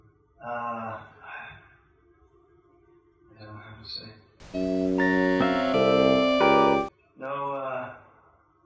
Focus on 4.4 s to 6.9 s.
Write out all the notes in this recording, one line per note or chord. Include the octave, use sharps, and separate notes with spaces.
F#2 E5
F#3 A#5 A6 A#6
C4 E5 F5
C2 A4 D5
C#2 G4 A#4 B4 G5 D6